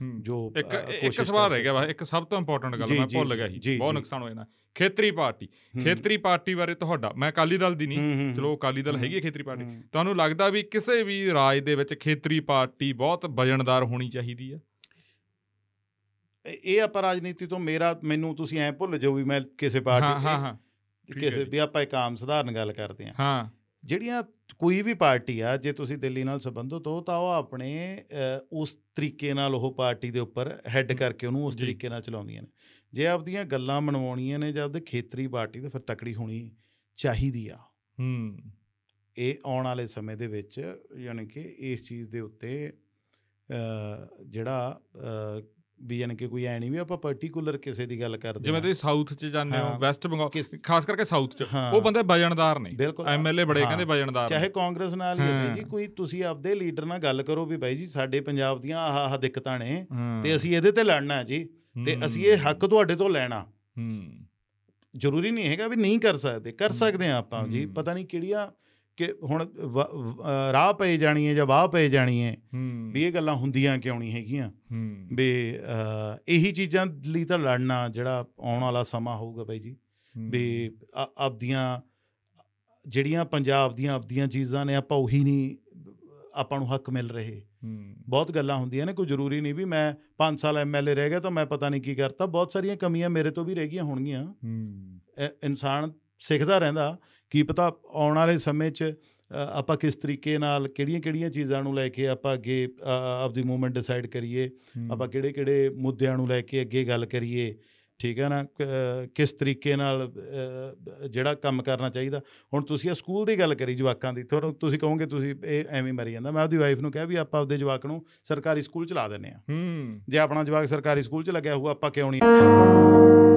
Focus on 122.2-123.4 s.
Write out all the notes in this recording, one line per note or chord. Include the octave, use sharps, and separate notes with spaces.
A#3 A#4
G#2
F#3
D#3
A#3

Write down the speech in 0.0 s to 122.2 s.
ਜੋ ਇੱਕ ਇੱਕ ਸਵਾਲ ਰਹਿ ਗਿਆ ਵਾ। ਇੱਕ ਸਭ ਤੋਂ ਇੰਪੋਰਟੈਂਟ ਗੱਲ ਮੈਂ ਭੁੱਲ ਗਿਆ ਸੀ ਬਹੁਤ। ਨੁਕਸਾਨ ਹੋਇਆ ਨਾ ਖੇਤਰੀ ਪਾਰਟੀ। ਖੇਤਰੀ ਪਾਰਟੀ ਬਾਰੇ ਤੁਹਾਡਾ ਮੈਂ ਅਕਾਲੀ ਦਲ ਦੀ ਨਹੀਂ ਚਲੋ ਅਕਾਲੀ ਦਲ। ਹੈਗੀ ਖੇਤਰੀ ਪਾਰਟੀ। ਤੁਹਾਨੂੰ ਲੱਗਦਾ ਵੀ ਕਿਸੇ ਵੀ ਰਾਜ ਦੇ ਵਿੱਚ ਖੇਤਰੀ ਪਾਰਟੀ ਬਹੁਤ ਵਜਨਦਾਰ ਹੋਣੀ ਚਾਹੀਦੀ ਹੈ ਇਹ- ਆਪਾਂ ਰਾਜਨੀਤੀ ਤੋਂ ਮੇਰਾ ਮੈਨੂੰ ਤੁਸੀਂ ਐ ਭੁੱਲ ਜਾਓ ਵੀ ਮੈਂ ਕਿਸੇ ਪਾਰਟੀ ਕਿਸੇ। ਵੀ ਆਪਾਂ ਇੱਕ ਆਮ ਸਧਾਰਨ ਗੱਲ ਕਰਦੇ ਹਾਂ ਹਾਂ ਜਿਹੜੀਆਂ ਕੋਈ ਵੀ ਪਾਰਟੀ ਆ ਜੇ ਤੁਸੀਂ ਦਿੱਲੀ ਨਾਲ ਸੰਬੰਧਿਤ ਹੋ ਤਾਂ ਉਹ ਆਪਣੇ ਉਸ ਤਰੀਕੇ ਨਾਲ ਉਹ ਪਾਰਟੀ ਦੇ ਉੱਪਰ ਹੈੱਡ ਕਰਕੇ ਉਹਨੂੰ ਉਸ। ਤਰੀਕੇ ਨਾਲ ਚਲਾਉਂਦੀਆਂ ਨੇ। ਜੇ ਆਪਦੀਆਂ ਗੱਲਾਂ ਮਨਵਾਉਣੀਆਂ ਨੇ ਜਾਂ ਆਪਦੇ ਖੇਤਰੀ ਪਾਰਟੀ ਤਾਂ ਫਿਰ ਤਕੜੀ ਹੋਣੀ ਚਾਹੀਦੀ ਆ। ਹੂੰ ਇਹ ਆਉਣ ਵਾਲੇ ਸਮੇਂ ਦੇ ਵਿੱਚ ਯਾਨੀ ਕਿ ਇਸ ਚੀਜ਼ ਦੇ ਉੱਤੇ ਜਿਹੜਾ ਵੀ ਯਾਨੀ ਕਿ ਕੋਈ ਐ ਨਹੀਂ ਵੀ ਆਪਾਂ ਪਾਰਟਿਕੂਲਰ ਕਿਸੇ ਦੀ ਗੱਲ ਕਰਦੇ ਜਿਵੇਂ। ਤੁਸੀਂ ਸਾਊਥ ਚ ਜਾਂਦੇ ਹੋ। ਵੈਸਟ ਬੰਗਾਲ ਖਾਸ ਕਰਕੇ ਸਾਊਥ ਚ। ਉਹ ਬੰਦੇ ਵਜਨਦਾਰ ਨੇ ਐਮਐਲਏ ਬੜੇ। ਕਹਿੰਦੇ ਵਜਨਦਾਰ ਚਾਹੇ। ਕਾਂਗਰਸ ਨਾਲ ਹੀ ਜੀ ਕੋਈ ਤੁਸੀਂ ਆਪਦੇ ਲੀਡਰ ਨਾਲ ਗੱਲ ਕਰੋ ਵੀ ਬਾਈ ਜੀ ਸਾਡੇ ਪੰਜਾਬ ਦੀਆਂ ਆਹ ਆਹ ਦਿੱਕਤਾਂ ਨੇ। ਤੇ ਅਸੀਂ ਇਹਦੇ ਤੇ ਲੜਨਾ ਹੈ ਜੀ ਤੇ। ਅਸੀਂ ਇਹ ਹੱਕ ਤੁਹਾਡੇ ਤੋਂ ਲੈਣਾ ਹੂੰ ਜ਼ਰੂਰੀ ਨਹੀਂ ਹੈਗਾ ਵੀ ਨਹੀਂ ਕਰ ਸਕਦੇ ਕਰ ਸਕਦੇ ਆ ਆਪਾਂ ਜੀ। ਪਤਾ ਨਹੀਂ ਕਿਹੜੀਆਂ ਕਿ ਹੁਣ ਰਾਹ ਪਏ ਜਾਣੀ ਹੈ ਜਾਂ ਵਾਹ ਪਏ ਜਾਣੀ ਹੈ। ਵੀ ਇਹ ਗੱਲਾਂ ਹੁੰਦੀਆਂ ਕਿਉਂ ਨਹੀਂ ਹੈਗੀਆਂ? ਵੀ ਇਹੀ ਚੀਜ਼ਾਂ ਲਈ ਤਾਂ ਲੜਨਾ ਜਿਹੜਾ ਆਉਣ ਵਾਲਾ ਸਮਾਂ ਹੋਊਗਾ ਬਾਈ ਜੀ। ਵੀ ਆਪਦੀਆਂ ਜਿਹੜੀਆਂ ਪੰਜਾਬ ਦੀਆਂ ਆਪਦੀਆਂ ਚੀਜ਼ਾਂ ਨੇ ਆਪਾਂ ਉਹੀ ਨਹੀਂ ਆਪਾਂ ਨੂੰ ਹੱਕ ਮਿਲ ਰਹੇ। ਬਹੁਤ ਗੱਲਾਂ ਹੁੰਦੀਆਂ ਨੇ ਕੋਈ ਜ਼ਰੂਰੀ ਨਹੀਂ ਵੀ ਮੈਂ 5 ਸਾਲ ਐਮਐਲਏ ਰਹਿ ਗਿਆ ਤਾਂ ਮੈਂ ਪਤਾ ਨਹੀਂ ਕੀ ਕਰਤਾ। ਬਹੁਤ ਸਾਰੀਆਂ ਕਮੀਆਂ ਮੇਰੇ ਤੋਂ ਵੀ ਰਹਿ ਗਈਆਂ ਹੋਣਗੀਆਂ। ਇਨਸਾਨ ਸਿੱਖਦਾ ਰਹਿੰਦਾ ਕੀ ਪਤਾ ਆਉਣ ਵਾਲੇ ਸਮੇਂ 'ਚ ਆਪਾਂ ਕਿਸ ਤਰੀਕੇ ਨਾਲ ਕਿਹੜੀਆਂ-ਕਿਹੜੀਆਂ ਚੀਜ਼ਾਂ ਨੂੰ ਲੈ ਕੇ ਆਪਾਂ ਅੱਗੇ ਆਪਦੀ ਮੂਵਮੈਂਟ ਡਿਸਾਈਡ ਕਰੀਏ। ਆਪਾਂ ਕਿਹੜੇ-ਕਿਹੜੇ ਮੁੱਦਿਆਂ ਨੂੰ ਲੈ ਕੇ ਅੱਗੇ ਗੱਲ ਕਰੀਏ ਠੀਕ ਹੈ ਨਾ? ਕਿਸ ਤਰੀਕੇ ਨਾਲ ਜਿਹੜਾ ਕੰਮ ਕਰਨਾ ਚਾਹੀਦਾ। ਹੁਣ ਤੁਸੀਂ ਇਹ ਸਕੂਲ ਦੀ ਗੱਲ ਕਰੀ ਜਵਾਕਾਂ ਦੀ ਤੁਹਾਨੂੰ ਤੁਸੀਂ ਕਹੋਗੇ ਤੁਸੀਂ ਇਹ ਐਵੇਂ ਮਰੀ ਜਾਂਦਾ। ਮੈਂ ਆਪਦੀ ਵਾਈਫ ਨੂੰ ਕਿਹਾ ਵੀ ਆਪਾਂ ਆਪਦੇ ਜਵਾਕ ਨੂੰ ਸਰਕਾਰੀ ਸਕੂਲ ਚ ਲਾ ਦਿੰਨੇ ਆ ਹੂੰ। ਜੇ ਆਪਣਾ ਜਵਾਕ ਸਰਕਾਰੀ ਸਕੂਲ ਚ ਲੱਗਿਆ ਹੋਊ ਆਪਾਂ ਕਿਉਂ ਨਹੀਂ